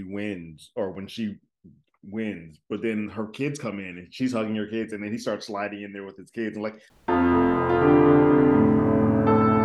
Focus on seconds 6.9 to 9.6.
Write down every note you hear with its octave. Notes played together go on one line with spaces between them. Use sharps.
F2 F4
F1
F1
F4
D3 G4
D3
F1
A2
A1
A1
A2 A4